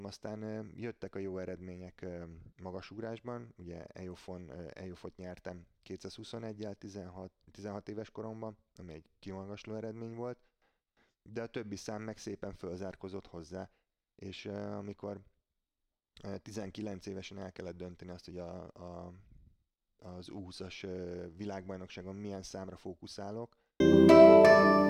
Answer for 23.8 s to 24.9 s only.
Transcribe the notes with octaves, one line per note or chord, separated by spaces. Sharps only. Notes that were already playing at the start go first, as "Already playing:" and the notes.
Already playing: F2 E3 G3 C5
G3
G3 E4 E5
A4
G3 D5
D4